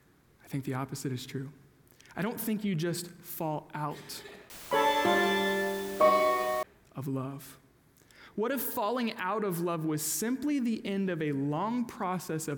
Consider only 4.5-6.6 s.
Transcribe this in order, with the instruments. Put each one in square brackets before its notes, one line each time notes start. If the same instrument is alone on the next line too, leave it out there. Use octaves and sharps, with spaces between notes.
[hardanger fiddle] D4 A5 [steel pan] A4 C#5 B5
[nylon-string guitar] G3 [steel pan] F4
[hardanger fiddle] F#4 B4 [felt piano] D#5 C#6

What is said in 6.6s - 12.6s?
of love. What if falling out of love was simply the end of a long process of